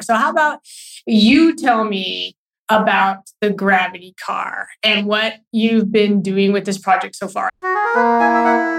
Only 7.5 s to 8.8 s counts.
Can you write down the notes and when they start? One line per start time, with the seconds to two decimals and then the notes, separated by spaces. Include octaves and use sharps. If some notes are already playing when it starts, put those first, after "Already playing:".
7.63 F#4
7.75 G#4
7.85 A#4
7.95 A#3 B4
8.20 E4 G#5
8.34 E5
8.45 E4 F#5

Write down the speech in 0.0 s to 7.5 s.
So how about you tell me about the gravity car and what you've been doing with this project so far.